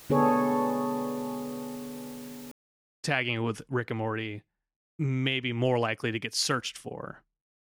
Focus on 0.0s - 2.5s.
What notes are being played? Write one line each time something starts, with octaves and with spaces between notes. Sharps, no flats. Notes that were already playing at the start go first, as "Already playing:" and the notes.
D3 B3 D4 G#4 A4 C#5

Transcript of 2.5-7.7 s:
tagging it with Rick and Morty, maybe more likely to get searched for.